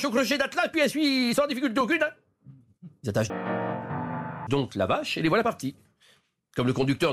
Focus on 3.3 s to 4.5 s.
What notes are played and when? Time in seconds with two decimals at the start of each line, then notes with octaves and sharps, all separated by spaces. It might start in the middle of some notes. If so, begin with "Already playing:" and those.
Already playing: A#1 A#2 F#3 A#3 D#4
3.46 A#2 F#3 A#3 D#4
3.68 F#1
3.90 E2 B2
4.12 F#1